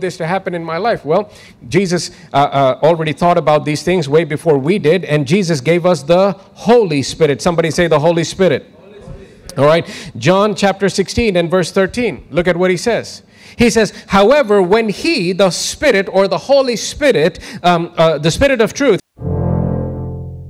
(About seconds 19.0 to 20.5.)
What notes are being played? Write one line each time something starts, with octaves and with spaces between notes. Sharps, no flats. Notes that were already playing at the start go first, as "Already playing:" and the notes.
F1 D3 F3